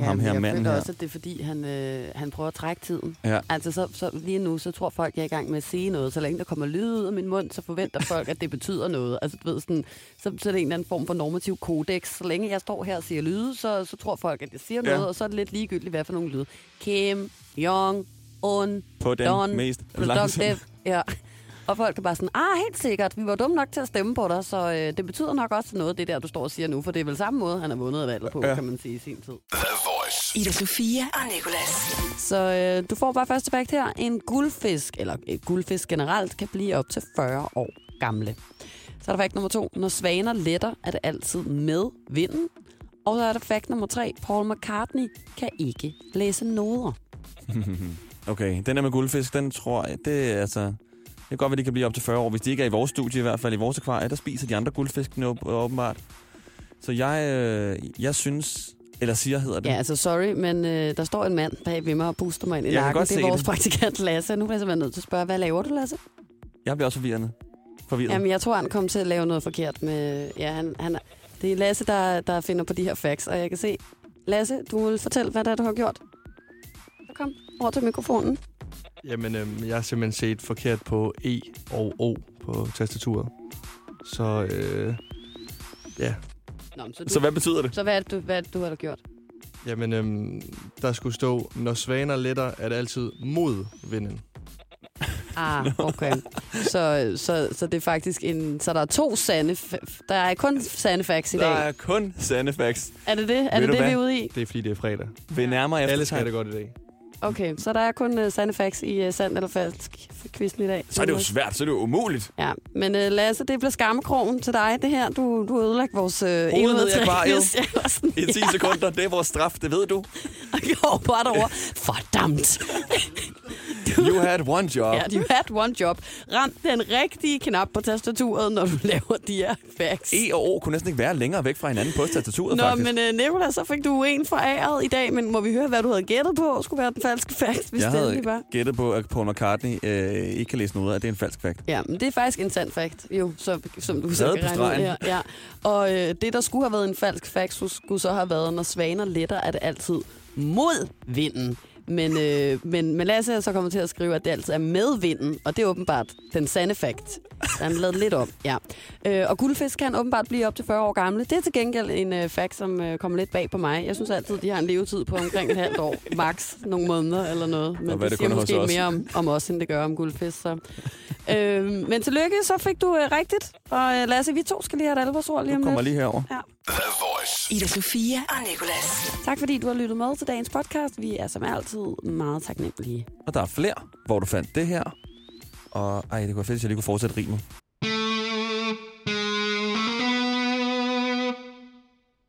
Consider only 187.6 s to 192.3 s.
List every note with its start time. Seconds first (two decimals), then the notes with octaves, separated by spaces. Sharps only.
187.83 A3
189.07 G#3
189.75 A3
189.87 A#3
189.99 B3